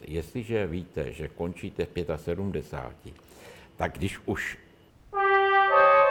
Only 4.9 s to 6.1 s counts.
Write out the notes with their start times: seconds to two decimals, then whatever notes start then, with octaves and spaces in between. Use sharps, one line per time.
5.14 G4
5.69 C5 C#5 D#5 A5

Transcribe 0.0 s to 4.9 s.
Jestliže víte, že končíte v 75, tak když už